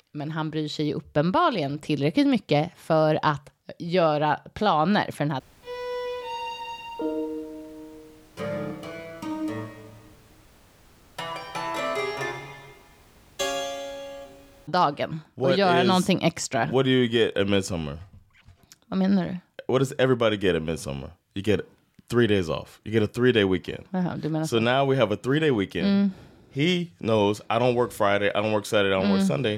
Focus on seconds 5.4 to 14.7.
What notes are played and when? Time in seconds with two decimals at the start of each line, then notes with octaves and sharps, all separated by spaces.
5.63 B4
6.24 A#5
6.99 D#4 A#4
8.37 G#2 D3 F3
8.83 E3
9.22 D#4
9.48 A2
11.18 E3
11.36 G5
11.55 E3 A5
11.74 A3 C4 D4
11.95 G4 G#4
12.17 C#3 F4
13.39 C#4 G4 F5 G#5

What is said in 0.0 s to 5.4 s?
men han bryr sig ju uppenbarligen tillräckligt mycket för att göra planer för den här